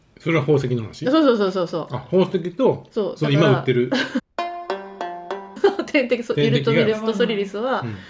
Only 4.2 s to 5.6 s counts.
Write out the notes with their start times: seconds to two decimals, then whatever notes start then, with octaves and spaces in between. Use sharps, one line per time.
4.39 F4
4.70 G3
5.01 F3
5.31 G3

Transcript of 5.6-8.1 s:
点滴そうイルトミルスとソリリスは、うん。